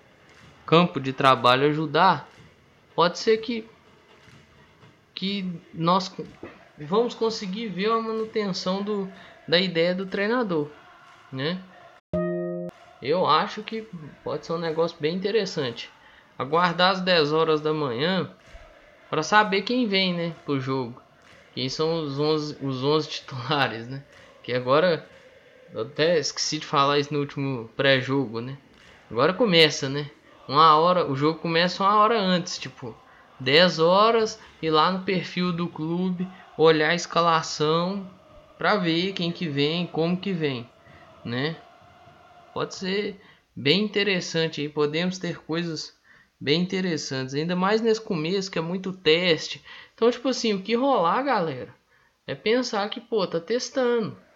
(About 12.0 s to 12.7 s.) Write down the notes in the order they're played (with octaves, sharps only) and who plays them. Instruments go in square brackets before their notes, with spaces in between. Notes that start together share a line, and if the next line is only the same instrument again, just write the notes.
[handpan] F3 D#5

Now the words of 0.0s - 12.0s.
campo de trabalho ajudar, pode ser que que nós vamos conseguir ver a manutenção do, da ideia do treinador, né?